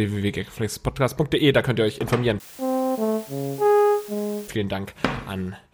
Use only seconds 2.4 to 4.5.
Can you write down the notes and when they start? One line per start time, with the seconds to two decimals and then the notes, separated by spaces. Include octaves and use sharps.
2.60 C4
2.98 A3
3.30 C#3
3.59 G#4
4.10 G#3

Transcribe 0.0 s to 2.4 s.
www.gagflexpodcast.de. Da könnt ihr euch informieren.